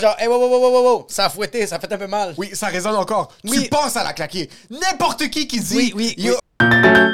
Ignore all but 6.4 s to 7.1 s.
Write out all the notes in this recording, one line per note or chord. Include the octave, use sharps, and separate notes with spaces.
A#2 G6
A6
F#3 A3 C#4 A6
G6